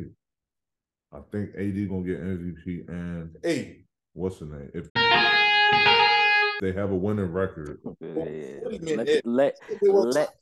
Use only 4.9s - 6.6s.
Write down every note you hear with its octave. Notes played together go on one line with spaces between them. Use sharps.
A#4
F4
G#4
G#4
A#4
G#4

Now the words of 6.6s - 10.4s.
they have a winning record, Yeah. what do you mean, Let, let let